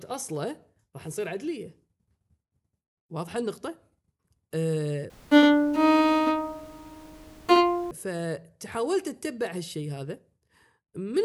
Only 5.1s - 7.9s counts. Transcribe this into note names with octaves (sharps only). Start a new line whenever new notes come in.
D4
D#4
F4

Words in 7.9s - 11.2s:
فتحاولت اتبع هالشيء هذا من